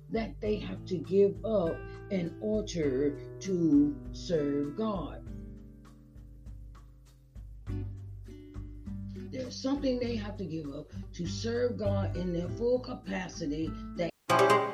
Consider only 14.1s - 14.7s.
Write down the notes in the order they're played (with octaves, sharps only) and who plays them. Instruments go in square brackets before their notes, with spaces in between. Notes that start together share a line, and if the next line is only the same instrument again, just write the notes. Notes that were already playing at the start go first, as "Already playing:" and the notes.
[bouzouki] F3 [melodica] C#4 E4 G4 C5
[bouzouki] G3
G#3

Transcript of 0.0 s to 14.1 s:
that they have to give up in order to serve God. There's something they have to give up to serve God in their full capacity that